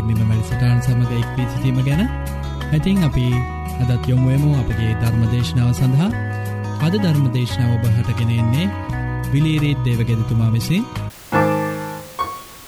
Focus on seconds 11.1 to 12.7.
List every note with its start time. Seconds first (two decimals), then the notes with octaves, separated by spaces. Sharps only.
11.32 G#2 D#3 A5 D6
12.19 C#6